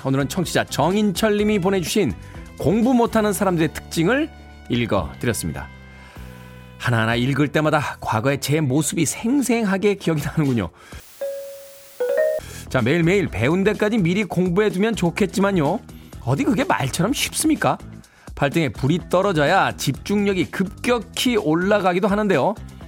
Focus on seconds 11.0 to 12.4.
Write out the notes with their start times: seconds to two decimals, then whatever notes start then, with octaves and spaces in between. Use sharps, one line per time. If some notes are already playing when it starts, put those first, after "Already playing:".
11.21 C#5
12.00 B4
12.09 C#5
12.17 D#5